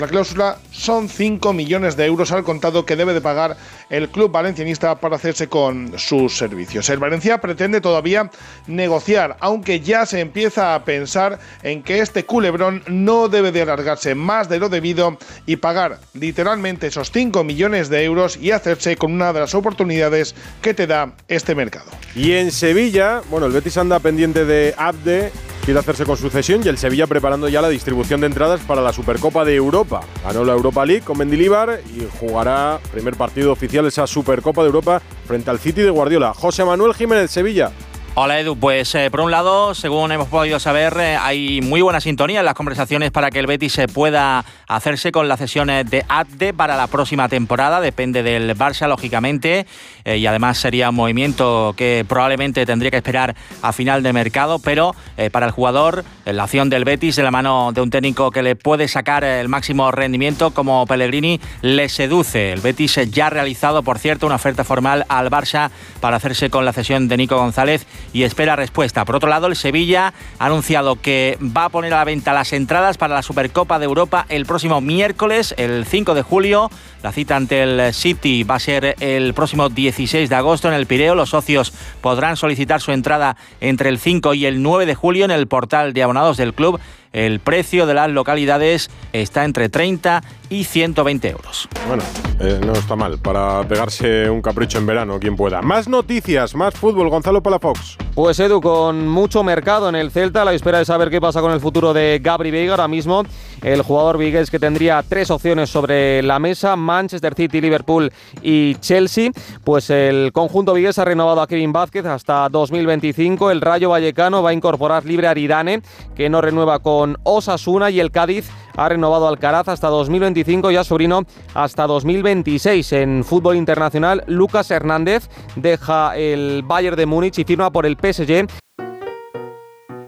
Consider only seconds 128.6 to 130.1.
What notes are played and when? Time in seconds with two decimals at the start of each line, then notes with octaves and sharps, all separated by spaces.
128.79 A#2 F#4
129.01 G4
129.07 A#4
129.34 B2 A#4
129.89 B2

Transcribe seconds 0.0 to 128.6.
La cláusula son 5 millones de euros al contado que debe de pagar el club valencianista para hacerse con sus servicios. El Valencia pretende todavía negociar, aunque ya se empieza a pensar en que este culebrón no debe de alargarse más de lo debido y pagar literalmente esos 5 millones de euros y hacerse con una de las oportunidades que te da este mercado. Y en Sevilla, bueno, el Betis anda pendiente de Abde, quiere hacerse con su cesión y el Sevilla preparando ya la distribución de entradas para la Supercopa de Europa. Ganó la Europa League con Mendilibar y jugará primer partido oficial esa Supercopa de Europa frente al City de Guardiola. José Manuel Jiménez Sevilla. Hola Edu, pues eh, por un lado, según hemos podido saber, eh, hay muy buena sintonía en las conversaciones para que el Betis se pueda hacerse con las sesiones de ADE para la próxima temporada, depende del Barça lógicamente, eh, y además sería un movimiento que probablemente tendría que esperar a final de mercado, pero para el jugador, la acción del Betis de la mano de un técnico que le puede sacar el máximo rendimiento como Pellegrini le seduce. El Betis ya ha realizado, por cierto, una oferta formal al Barça para hacerse con la cesión de Nico González y espera respuesta. Por otro lado, el Sevilla ha anunciado que va a poner a la venta las entradas para la Supercopa de Europa el próximo miércoles, el 5 de julio. La cita ante el City va a ser el próximo 16 de agosto en el Pireo. Los socios podrán solicitar su entrada entre el 5 y el 9 de julio en el portal de abonados del club. El precio de las localidades está entre 30 y 120 euros. Bueno, eh, no está mal para pegarse un capricho en verano, quien pueda. Más noticias, más fútbol, Gonzalo Palafox. Pues Edu, con mucho mercado en el Celta, a la espera de saber qué pasa con el futuro de Gabri Veiga. Ahora mismo, el jugador vigués que tendría tres opciones sobre la mesa: Manchester City, Liverpool y Chelsea. Pues el conjunto vigués ha renovado a Kevin Vázquez hasta 2025. El Rayo Vallecano va a incorporar libre a Aridane, que no renueva con Osasuna, y el Cádiz ha renovado Alcaraz hasta 2025 y a Sobrino hasta 2026. En fútbol internacional, Lucas Hernández deja el Bayern de Múnich y firma por el PSG